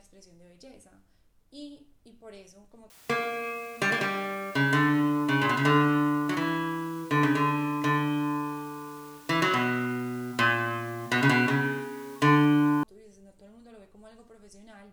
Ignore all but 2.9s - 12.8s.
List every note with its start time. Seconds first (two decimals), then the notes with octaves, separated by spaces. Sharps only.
3.09 A#3
3.82 G3
3.92 A#3
4.01 G3
4.55 C#3
4.73 D3
5.29 C#3
5.42 A#2
5.49 B2
5.57 C#3
5.65 D3
6.29 F#3
6.37 E3
7.11 D3
7.23 C#3
7.35 D3
7.84 D3
9.29 E3
9.42 F#3
9.54 B2
10.39 A#2
11.12 B2
11.23 C#3
11.29 B2
11.48 C#3
12.22 D3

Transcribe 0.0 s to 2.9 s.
expresión de belleza. Y, y, por eso, como